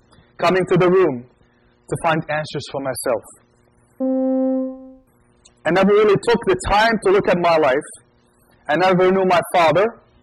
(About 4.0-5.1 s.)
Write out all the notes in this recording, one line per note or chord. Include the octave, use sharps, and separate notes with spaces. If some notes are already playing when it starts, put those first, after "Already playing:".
Already playing: C4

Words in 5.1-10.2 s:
I never really took the time to look at my life. I never knew my father.